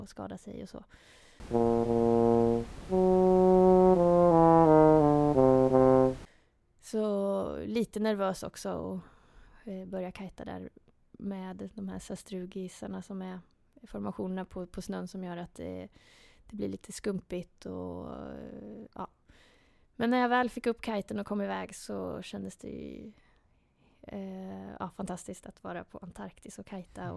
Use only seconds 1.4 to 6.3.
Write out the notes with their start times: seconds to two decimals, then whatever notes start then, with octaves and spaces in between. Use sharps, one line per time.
1.51 A#2
1.86 A#2
2.91 F#3
3.96 F3
4.31 E3
4.66 D#3
5.01 D3
5.35 C3
5.70 C3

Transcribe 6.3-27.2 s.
Så lite nervös också att eh, börja kajta där med de här sastrugisarna som är formationerna på, på snön som gör att det, det blir lite skumpigt och ja. Men när jag väl fick upp kiten och kom iväg så kändes det ju, eh, ja, fantastiskt att vara på Antarktis och kajta mm.